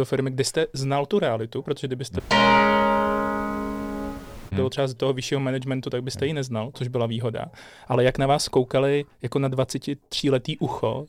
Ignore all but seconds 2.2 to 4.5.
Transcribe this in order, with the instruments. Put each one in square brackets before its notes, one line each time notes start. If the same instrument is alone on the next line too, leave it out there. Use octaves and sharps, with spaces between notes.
[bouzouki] G#3 C#4 A#4